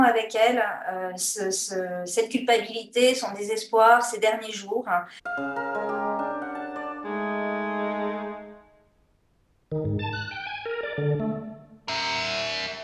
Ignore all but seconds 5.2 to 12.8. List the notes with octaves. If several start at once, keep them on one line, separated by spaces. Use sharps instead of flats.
F5
C#3
A#4
G#3
G4
D4
F#5
A5
D5
G#3 A3 D#4
D#3
G#2
A5
F#6
G5
G#5
A#4
D5
D3
A3
A#4 E5